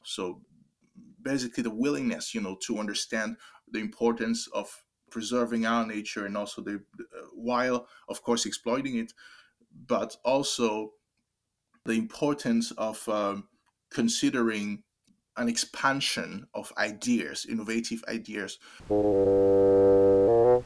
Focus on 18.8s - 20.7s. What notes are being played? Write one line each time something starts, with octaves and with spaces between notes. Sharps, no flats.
G#2
G#2
G2
G2
A#2
B2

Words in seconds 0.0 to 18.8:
So basically, the willingness, you know, to understand the importance of preserving our nature and also the uh, while of course exploiting it but also the importance of um, considering an expansion of ideas innovative ideas